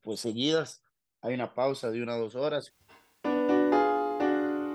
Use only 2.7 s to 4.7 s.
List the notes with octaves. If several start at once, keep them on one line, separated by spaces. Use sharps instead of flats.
B3 D4
D4 F#4
F4 G#4
D4 F#4